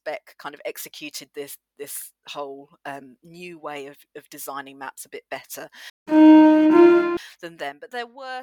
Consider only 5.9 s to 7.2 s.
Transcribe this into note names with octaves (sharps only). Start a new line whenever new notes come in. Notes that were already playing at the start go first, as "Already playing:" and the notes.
D#4
F4